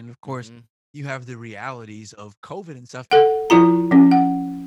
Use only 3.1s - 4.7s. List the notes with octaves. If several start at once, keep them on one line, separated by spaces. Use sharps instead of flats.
A4 F#5
F3 E4 F4 A#5
F3 C#4
F#5